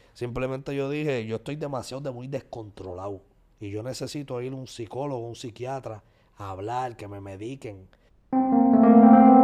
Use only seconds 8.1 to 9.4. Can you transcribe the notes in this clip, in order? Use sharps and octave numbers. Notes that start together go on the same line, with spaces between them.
C4
A#3
A3
A#3
B3
C4
C4
B3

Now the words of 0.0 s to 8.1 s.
Simplemente yo dije, yo estoy demasiado de muy descontrolado y yo necesito ir a un psicólogo, un psiquiatra, a hablar, que me mediquen.